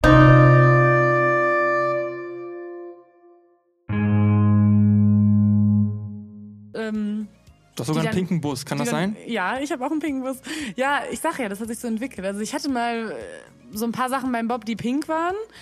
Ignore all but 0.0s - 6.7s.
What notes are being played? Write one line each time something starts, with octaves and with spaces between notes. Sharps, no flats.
C3 D#4 F4 C5 D5
G#2 G#3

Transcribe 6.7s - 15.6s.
Ähm, Du hast sogar einen dann- pinken Bus, kann das dann, sein? Ja, ich habe auch einen pinken Bus. Ja, ich sag ja, das hat sich so entwickelt. Also ich hatte mal äh, so ein paar Sachen beim Bob, die pink waren.